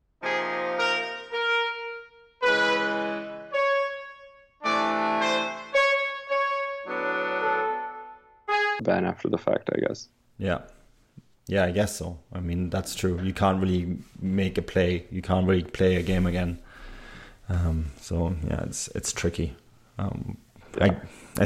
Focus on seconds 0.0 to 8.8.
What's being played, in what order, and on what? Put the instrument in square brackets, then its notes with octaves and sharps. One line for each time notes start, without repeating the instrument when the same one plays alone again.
[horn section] C3 F3 A#3 D#4 G#4
A#4
A#4
C#3 E3 G#3 B4
C#5
C3 E3 A3 D4 D5
C5
C#5
C#5
A2 F#3 B3 D4
A4
G#4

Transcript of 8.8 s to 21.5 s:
ban after the fact. I guess. Yeah. Yeah, I guess so. I mean, that's true. You can't really make a play. You can't really play a game again. Um, so yeah, it's it's tricky. Um, I I